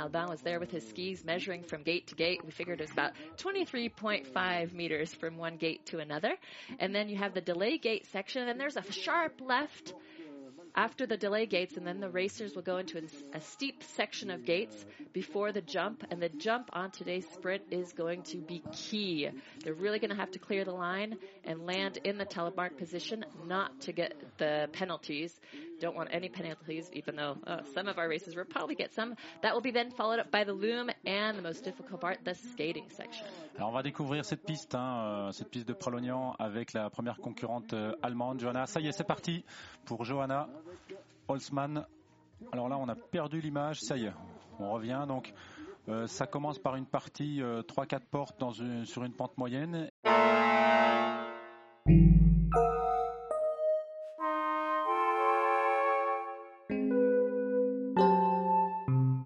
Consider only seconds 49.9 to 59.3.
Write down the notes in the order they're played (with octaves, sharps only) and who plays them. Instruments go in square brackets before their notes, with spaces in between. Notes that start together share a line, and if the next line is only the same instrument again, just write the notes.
[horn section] A#2 A3
[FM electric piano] G#1 D3 E3 F#3
A#4 F5 F#5 D#6 E6
D#5
[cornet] D#4 [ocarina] C6
[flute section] F4 A4 G5
[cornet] C#5
[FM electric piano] G#3 C4
[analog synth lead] B4
[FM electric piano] F#3 G4 C5 [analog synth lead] A5
[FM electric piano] C3